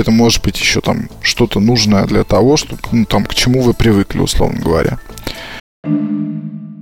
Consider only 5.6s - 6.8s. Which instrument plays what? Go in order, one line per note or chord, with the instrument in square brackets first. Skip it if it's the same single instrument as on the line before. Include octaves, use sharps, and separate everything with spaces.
[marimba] D#3 E3 G#3 A3 D4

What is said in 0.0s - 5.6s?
это может быть еще там что-то нужное для того, что, ну, там, к чему вы привыкли, условно говоря.